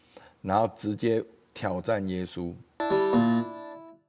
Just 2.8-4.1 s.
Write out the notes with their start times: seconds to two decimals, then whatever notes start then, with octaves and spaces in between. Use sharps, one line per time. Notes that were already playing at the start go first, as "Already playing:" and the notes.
Already playing: D4 E4
2.90 G3
3.13 A#2